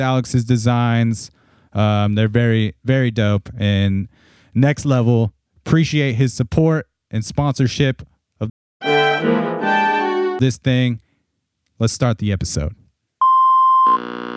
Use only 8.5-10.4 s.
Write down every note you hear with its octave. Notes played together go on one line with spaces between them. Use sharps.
D3 E5 G5
E3 F3 G#3 A#3
G#3 D4 G4 G5 A5
F#4